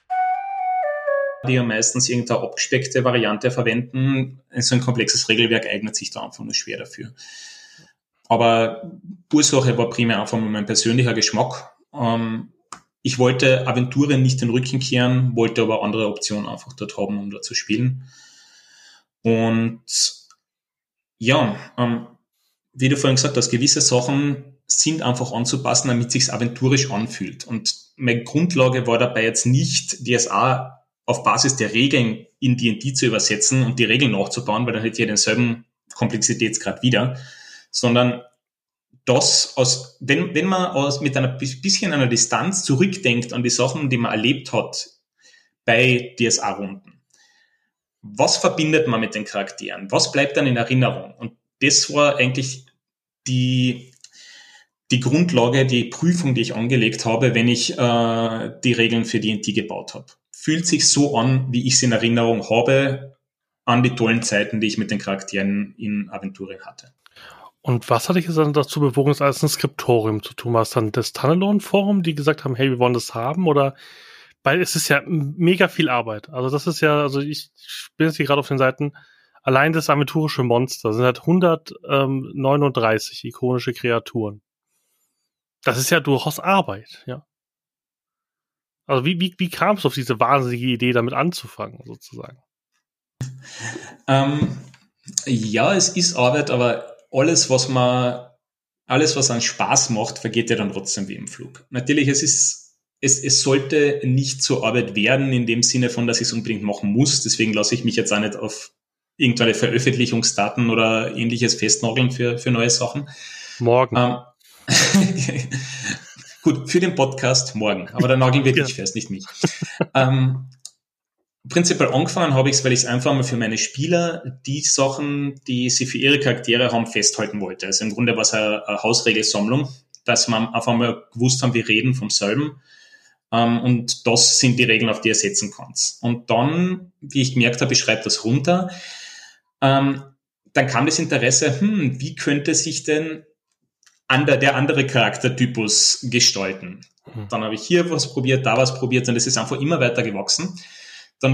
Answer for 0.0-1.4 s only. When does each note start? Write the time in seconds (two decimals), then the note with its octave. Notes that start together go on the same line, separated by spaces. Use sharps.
0.10 F#5
0.35 G5
0.59 F#5
0.83 D5
1.08 C#5